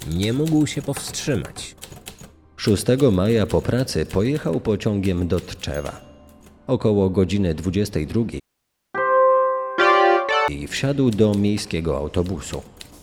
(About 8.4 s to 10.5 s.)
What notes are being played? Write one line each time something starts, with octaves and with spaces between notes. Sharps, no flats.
G4 C5
F4 G4 C#5 D5
A4 D5 F#5